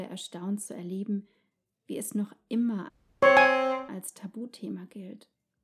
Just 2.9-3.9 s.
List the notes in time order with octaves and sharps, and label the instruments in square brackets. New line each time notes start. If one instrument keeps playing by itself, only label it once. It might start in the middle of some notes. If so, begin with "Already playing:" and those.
[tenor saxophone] C4 [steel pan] C#5
[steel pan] G#5